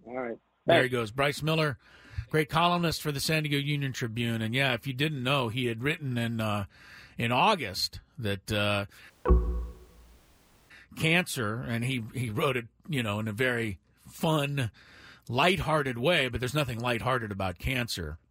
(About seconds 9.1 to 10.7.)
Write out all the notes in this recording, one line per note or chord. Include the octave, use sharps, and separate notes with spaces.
A#1 F#4 A4 B4